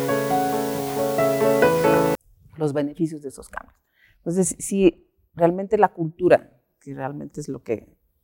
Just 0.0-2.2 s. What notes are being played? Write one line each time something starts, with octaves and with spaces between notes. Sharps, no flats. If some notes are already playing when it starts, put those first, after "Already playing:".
Already playing: C#3 B4
A3 C#4 C#5
C#3 F#5
A3 C#4
C#3
A3 C#4
C#3 E5
A3 C#4
E2 B4
C#3 E3 A3 C#4 A4
B4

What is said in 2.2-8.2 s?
los beneficios de esos cambios. Entonces, si realmente la cultura, que realmente es lo que